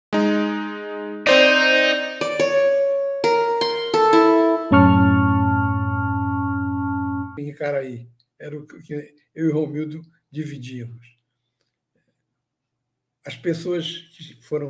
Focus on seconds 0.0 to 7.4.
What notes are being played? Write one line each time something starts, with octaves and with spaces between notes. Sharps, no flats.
G#3 D#4
C4 D#4 C5 D5
D5
C#5
A#4
C6
A4
E4
F#2 A2 C#4 A5 C#6 F6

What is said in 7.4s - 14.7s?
em Icaraí. Era o que eu e o Romildo dividíamos. As pessoas que foram